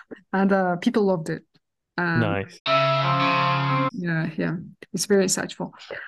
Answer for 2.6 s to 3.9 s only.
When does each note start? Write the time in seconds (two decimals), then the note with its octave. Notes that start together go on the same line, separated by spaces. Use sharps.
2.67 C#3 E5
3.03 F3
3.21 C#3
3.69 C4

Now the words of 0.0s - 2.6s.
and uh, people loved it. Um, nice.